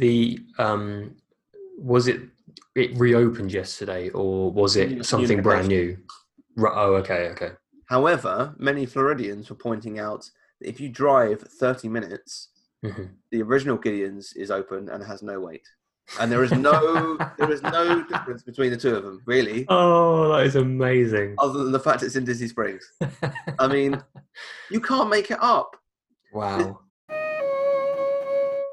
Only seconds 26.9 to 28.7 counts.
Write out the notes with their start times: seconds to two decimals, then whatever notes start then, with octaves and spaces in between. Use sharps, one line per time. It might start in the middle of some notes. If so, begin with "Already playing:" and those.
27.11 D#5
27.39 C#5
27.97 C#5
28.25 C#5